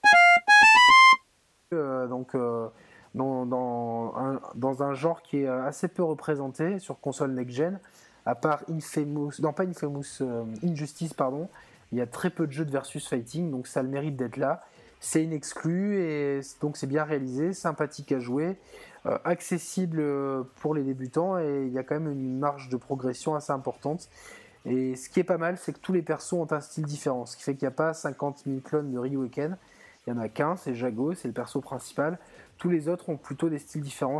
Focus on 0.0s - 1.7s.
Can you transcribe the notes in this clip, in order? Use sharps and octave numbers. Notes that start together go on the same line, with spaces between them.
G#5
F5
G#5
A5
B5
C6